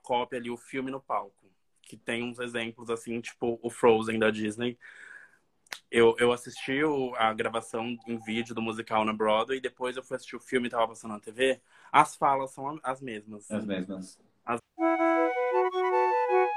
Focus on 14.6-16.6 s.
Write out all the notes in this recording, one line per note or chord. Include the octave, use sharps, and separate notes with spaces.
E4 F#5
E4
B4
B4
F#4 A5
B5
F#4 C#6
B5
B4 A5
B4
F#4 G#5